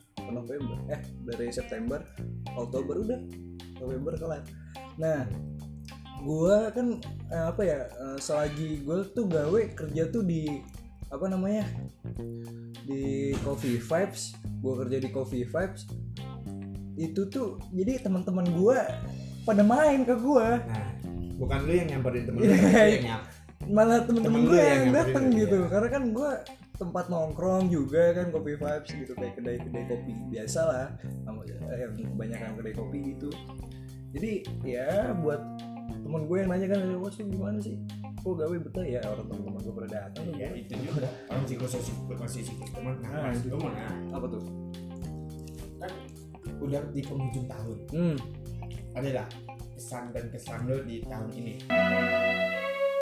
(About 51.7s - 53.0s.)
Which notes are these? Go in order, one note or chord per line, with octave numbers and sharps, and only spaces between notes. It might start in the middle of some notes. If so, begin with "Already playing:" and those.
Already playing: F#2 F#3 B3 E5
E5
C#5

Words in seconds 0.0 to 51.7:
ke November. Eh, dari September, Oktober udah. November kelar. Nah, gua kan eh, apa ya? eh, selagi gua tuh gawe kerja tuh di apa namanya? Di Coffee Vibes. Gua kerja di Coffee Vibes. Itu tuh jadi teman-teman gua pada main ke gua. Nah, bukan lu yang nyamperin temen lu, Iya. yang malah temen-temen gue yang yang dateng gitu iya. karena kan gue tempat nongkrong juga kan kopi vibes gitu kayak kedai-kedai kopi biasa lah eh, yang kebanyakan kedai kopi gitu jadi ya buat temen gue yang nanya kan wah sih gimana sih kok gawe betah ya orang teman-teman gue pada datang Ya itu juga. Orang siklus masih siklus teman. Nah, Nah, itu. mana? apa tuh Kan udah di penghujung tahun. hmm Adalah kesan dan kesan lu di tahun ini.